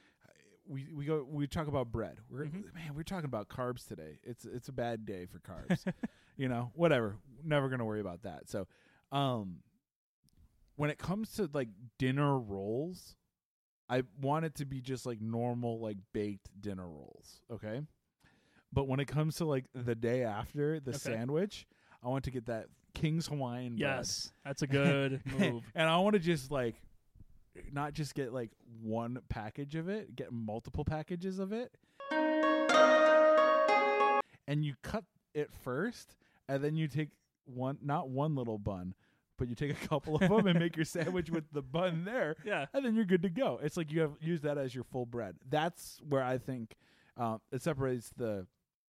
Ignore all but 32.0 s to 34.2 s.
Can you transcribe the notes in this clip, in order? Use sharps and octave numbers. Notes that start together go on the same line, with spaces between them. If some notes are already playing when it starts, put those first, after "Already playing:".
Already playing: C#5
D#4
C#5
F5
D#4 D#5
D#4
C#5
G#4
C#5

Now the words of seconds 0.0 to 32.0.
uh, we we go we talk about bread. We're Mhm. man, we're talking about carbs today. It's it's a bad day for carbs. you know, whatever. Never going to worry about that. So, um when it comes to like dinner rolls, I want it to be just like normal like baked dinner rolls, okay? But when it comes to like the day after the Okay. sandwich, I want to get that King's Hawaiian bread Yes, that's a good move. and I want to just like not just get like one package of it, get multiple packages of it,